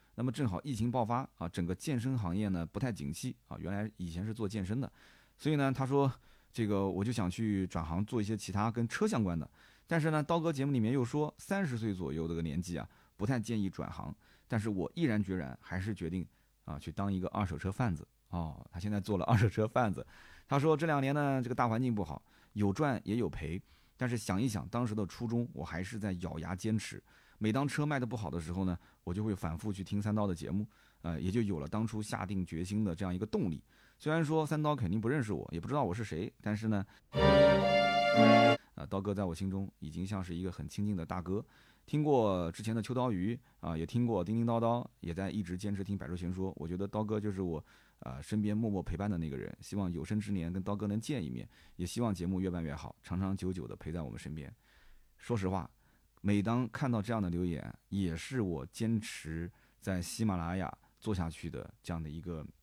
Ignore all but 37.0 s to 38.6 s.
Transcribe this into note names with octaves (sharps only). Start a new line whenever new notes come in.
D2 C#3 G3 A#4 D5
D5 F5
A#2 A3 C#4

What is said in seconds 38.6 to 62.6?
呃，刀哥在我心中已经像是一个很亲近的大哥。听过之前的秋刀鱼啊，也听过叮叮叨叨，也在一直坚持听百说全说。我觉得刀哥就是我，呃，身边默默陪伴的那个人。希望有生之年跟刀哥能见一面，也希望节目越办越好，长长久久的陪在我们身边。说实话，每当看到这样的留言，也是我坚持在喜马拉雅做下去的这样的一个。